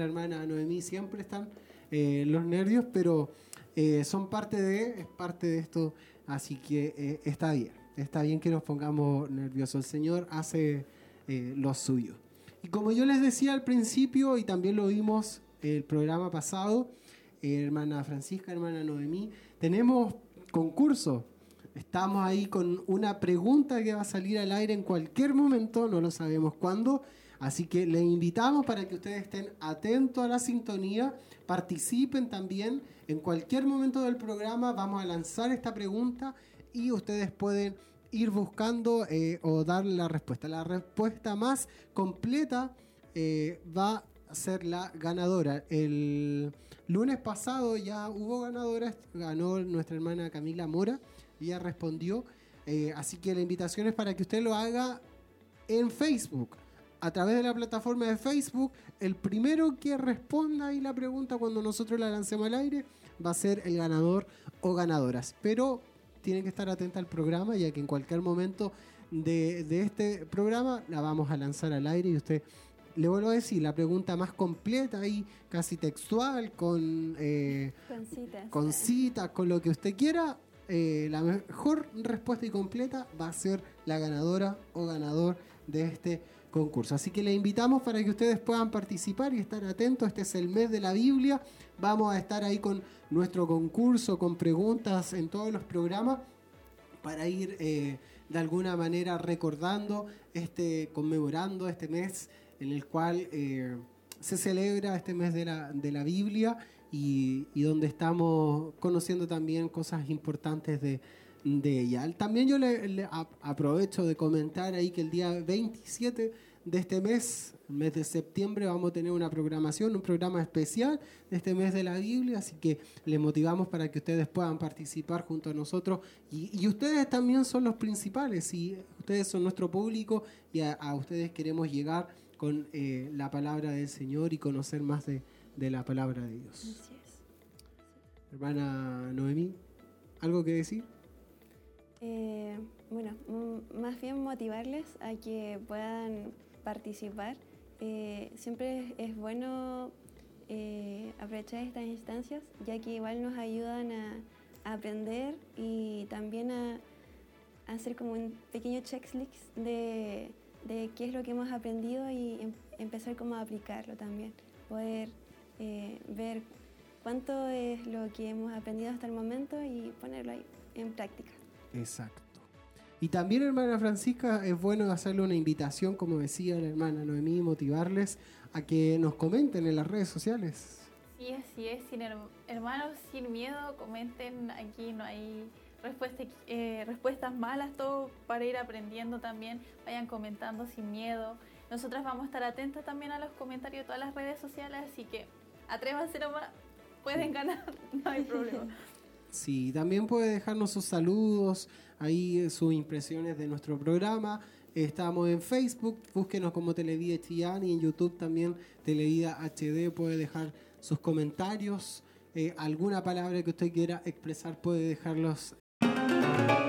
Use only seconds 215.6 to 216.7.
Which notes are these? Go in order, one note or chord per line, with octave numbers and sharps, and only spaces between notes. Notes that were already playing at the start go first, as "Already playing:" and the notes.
A#3 C4 G#4
C4
C4 F4
B1 D3 F#4
A#2 C#4
C#4 D4 G#4 D5 E5 G#5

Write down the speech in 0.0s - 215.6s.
hermana Noemí, siempre están los nervios, pero son parte de, es parte de esto, así que está bien está bien que nos pongamos nerviosos. El Señor hace eh, lo suyo. Y como yo les decía al principio, y también lo vimos el programa pasado, hermana Francisca, hermana Noemí, tenemos concurso. Estamos ahí con una pregunta que va a salir al aire en cualquier momento, no lo sabemos cuándo. Así que les invitamos para que ustedes estén atentos a la sintonía, participen también. En cualquier momento del programa vamos a lanzar esta pregunta y ustedes pueden ir buscando eh, o dar la respuesta. La respuesta más completa eh, va ser la ganadora. El lunes pasado ya hubo ganadoras, ganó nuestra hermana Camila Mora, ella respondió. Eh, así que la invitación es para que usted lo haga en Facebook. A través de la plataforma de Facebook, el primero que responda ahí la pregunta cuando nosotros la lancemos al aire va a ser el ganador o ganadoras. Pero tienen que estar atentas al programa, ya que en cualquier momento de, de, este programa la vamos a lanzar al aire y usted, le vuelvo a decir, la pregunta más completa y casi textual, con, eh, con citas, con lo que usted quiera, eh, la mejor respuesta y completa va a ser la ganadora o ganador de este concurso. Así que le invitamos para que ustedes puedan participar y estar atentos. Este es el mes de la Biblia. Vamos a estar ahí con nuestro concurso, con preguntas en todos los programas para ir eh, de alguna manera recordando, este, conmemorando este mes en el cual eh, se celebra este mes de la, de la Biblia y, donde estamos conociendo también cosas importantes de, de ella. También yo le, aprovecho de comentar ahí que el día 27 de este mes, mes de septiembre, vamos a tener una programación, un programa especial de este mes de la Biblia, así que le motivamos para que ustedes puedan participar junto a nosotros y, ustedes también son los principales y ustedes son nuestro público y a, ustedes queremos llegar con eh, la palabra del Señor y conocer más de, de la palabra de Dios. Hermana Noemí, ¿algo que decir? Eh, bueno, más bien motivarles a que puedan participar. Eh, siempre es, bueno eh, aprovechar estas instancias, ya que igual nos ayudan a, aprender y también a, hacer como un pequeño checklist de, de, qué es lo que hemos aprendido y em, empezar como a aplicarlo también. Poder ver cuánto es lo que hemos aprendido hasta el momento y ponerlo ahí en práctica. Exacto. Y también, hermana Francisca, es bueno hacerle una invitación, como decía la hermana Noemí, motivarles a que nos comenten en las redes sociales. Sí, así es, sin hermanos, sin miedo, comenten, aquí no hay respuestas, eh, respuestas malas, todo para ir aprendiendo también, vayan comentando sin miedo. Nosotras vamos a estar atentas también a los comentarios de todas las redes sociales, así que atrévanse nomás, pueden ganar, no hay problema. Sí, también puede dejarnos sus saludos, ahí eh, sus impresiones de nuestro programa. Estamos en Facebook, búsquenos como Televida Chillán y en YouTube también Televida HD. Puede dejar sus comentarios, eh, alguna palabra que usted quiera expresar, puede dejarlos